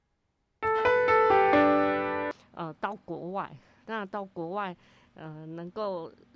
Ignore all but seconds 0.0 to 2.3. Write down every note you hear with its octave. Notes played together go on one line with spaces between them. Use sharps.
A4
B4
A4
G4
D4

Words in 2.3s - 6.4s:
呃到国外。那到国外。”呃，能够